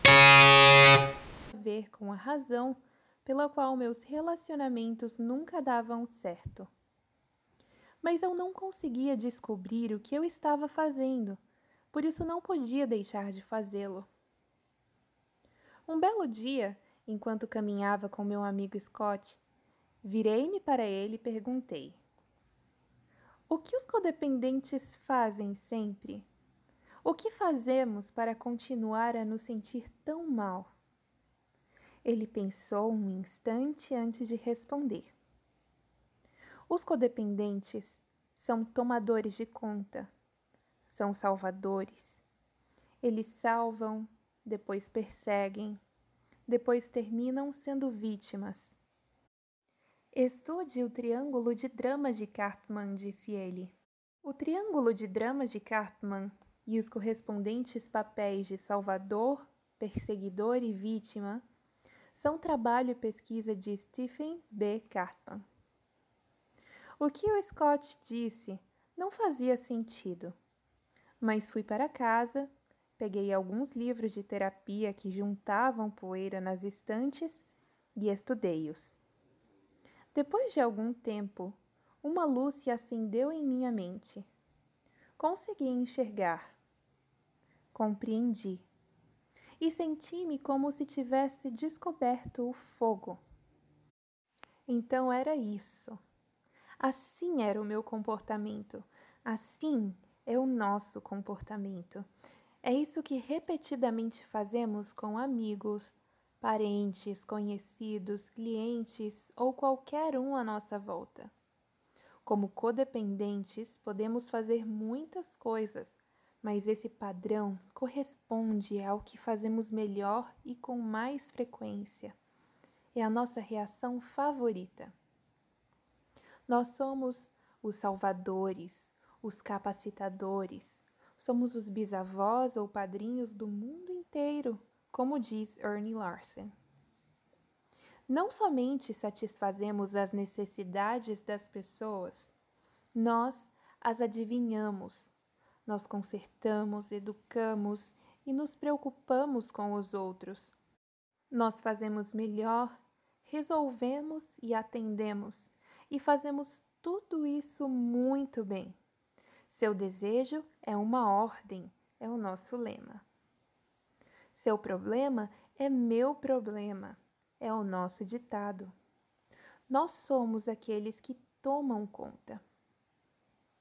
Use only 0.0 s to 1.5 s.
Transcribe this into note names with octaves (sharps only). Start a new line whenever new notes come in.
G#4 C#5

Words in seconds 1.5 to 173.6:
ver com a razão pela qual meus relacionamentos nunca davam certo. Mas eu não conseguia descobrir o que eu estava fazendo, por isso não podia deixar de fazê-lo. Um belo dia, enquanto caminhava com meu amigo Scott, virei-me para ele e perguntei: o que os codependentes fazem sempre? O que fazemos para continuar a nos sentir tão mal? Ele pensou um instante antes de responder. Os codependentes são tomadores de conta, são salvadores. Eles salvam, depois perseguem, depois terminam sendo vítimas Estude o triângulo de dramas de Karpman, disse ele. O triângulo de dramas de Karpman e os correspondentes papéis de salvador, perseguidor e vítima são trabalho e pesquisa de Stephen B. Karpman. O que o Scott disse não fazia sentido, mas fui para casa, peguei alguns livros de terapia que juntavam poeira nas estantes e estudei-os. Depois de algum tempo, uma luz se acendeu em minha mente. Consegui enxergar. Compreendi. E senti-me como se tivesse descoberto o fogo. Então era isso. Assim era o meu comportamento. Assim é o nosso comportamento. É isso que repetidamente fazemos com amigos, parentes, conhecidos, clientes ou qualquer um à nossa volta. Como codependentes, podemos fazer muitas coisas, mas esse padrão corresponde ao que fazemos melhor e com mais frequência. É a nossa reação favorita. Nós somos os salvadores, os capacitadores, somos os bisavós ou padrinhos do mundo inteiro como diz Ernie Larsen. Não somente satisfazemos as necessidades das pessoas, nós as adivinhamos, nós consertamos, educamos e nos preocupamos com os outros. Nós fazemos melhor, resolvemos e atendemos, e fazemos tudo isso muito bem. Seu desejo é uma ordem, é o nosso lema. Seu problema é meu problema, é o nosso ditado. Nós somos aqueles que tomam conta.